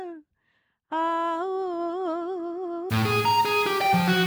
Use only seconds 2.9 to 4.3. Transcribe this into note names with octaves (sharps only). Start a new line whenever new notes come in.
A2
G#4
A#5
G#4
G4
G5
F3
F#4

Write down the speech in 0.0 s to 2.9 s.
आओ